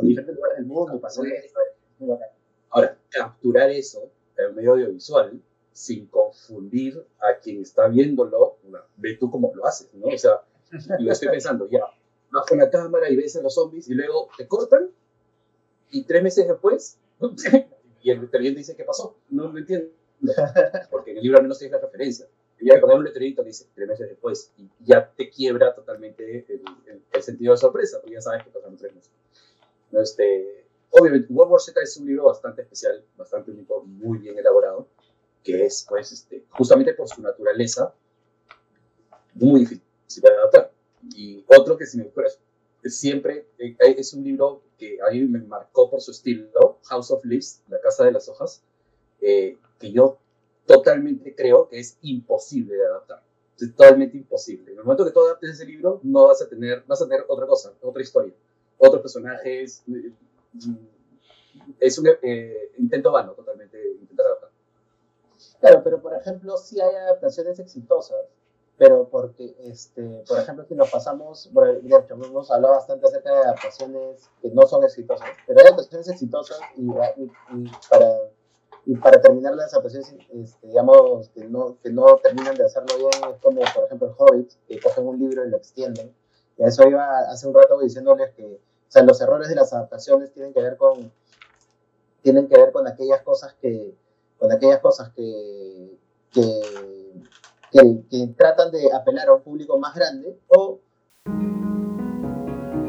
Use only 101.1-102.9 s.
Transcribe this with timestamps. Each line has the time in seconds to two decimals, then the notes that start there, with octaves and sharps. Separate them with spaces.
101.26 F#2 D#3 G#3
101.62 G#3
101.98 B3
102.23 C#3 C#4
102.47 C#3 C#4
102.72 B2 D#3 D#4